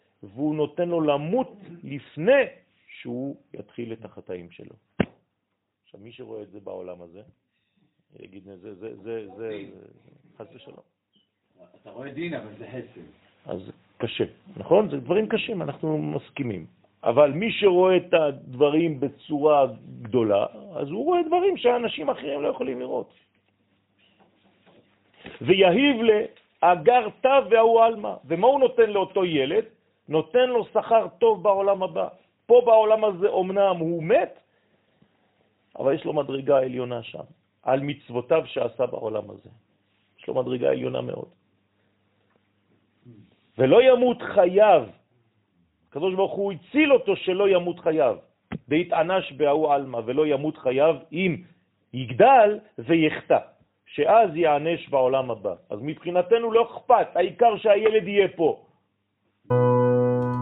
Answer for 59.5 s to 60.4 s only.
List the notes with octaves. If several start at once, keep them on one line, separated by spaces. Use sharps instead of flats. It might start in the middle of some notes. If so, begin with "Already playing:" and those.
Already playing: B2 B4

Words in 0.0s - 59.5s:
והוא נותן לו למות לפני שהוא יתחיל את החטאים שלו. עכשיו, מי שרואה את זה בעולם הזה, יגיד, זה, זה, זה, זה, חס ושלום. אתה רואה דין, אבל זה חסד. אז קשה, נכון? זה דברים קשים, אנחנו מסכימים. אבל מי שרואה את הדברים בצורה גדולה, אז הוא רואה דברים שאנשים אחרים לא יכולים לראות. ויהיב לאגר תו והוא עלמא. ומה הוא נותן לאותו ילד? נותן לו שכר טוב בעולם הבא. פה בעולם הזה אומנם הוא מת, אבל יש לו מדרגה עליונה שם, על מצוותיו שעשה בעולם הזה. יש לו מדרגה עליונה מאוד. ולא ימות חייו. הקדוש ברוך הוא הציל אותו שלא ימות חייו. והתענש בהוא עלמא, ולא ימות חייו אם יגדל ויחטא, שאז יענש בעולם הבא. אז מבחינתנו לא אכפת, העיקר שהילד יהיה פה.